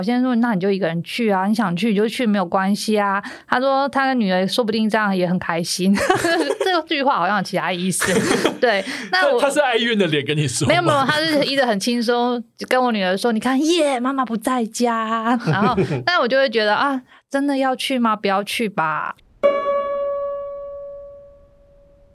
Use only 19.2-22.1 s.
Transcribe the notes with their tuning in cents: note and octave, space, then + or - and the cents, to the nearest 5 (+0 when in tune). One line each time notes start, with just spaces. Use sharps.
C#5 +35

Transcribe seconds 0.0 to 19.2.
我现在说，那你就一个人去啊，你想去你就去，没有关系啊。他说他的女儿说不定这样也很开心。这句话好像有其他意思。对，那他是哀怨的脸跟你说，没有没有，他是一直很轻松跟我女儿说，你看耶，妈妈不在家。然后，但我就会觉得啊。真的要去吗？不要去吧。